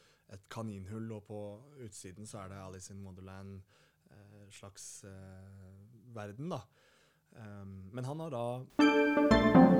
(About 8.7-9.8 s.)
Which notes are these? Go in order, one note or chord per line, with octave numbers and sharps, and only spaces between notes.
D4 A4 G6 D7
D4
A#1 A3 C6 A6
D3 F3 F#3 C4